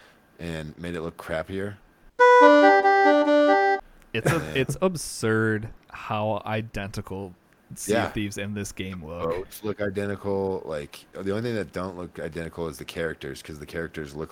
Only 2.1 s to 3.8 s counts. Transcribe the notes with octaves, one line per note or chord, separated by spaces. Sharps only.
B4
D4
G4
G4
D4
D4
G4